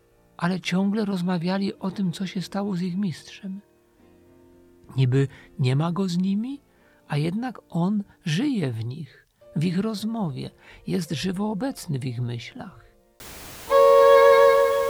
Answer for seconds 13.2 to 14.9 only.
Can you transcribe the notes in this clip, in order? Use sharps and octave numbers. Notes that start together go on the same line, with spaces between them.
A#4 C#5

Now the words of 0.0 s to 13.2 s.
ale ciągle rozmawiali o tym, co się stało z ich mistrzem. Niby nie ma go z nimi, a jednak On żyje w nich, w ich rozmowie, jest żywo obecny w ich myślach.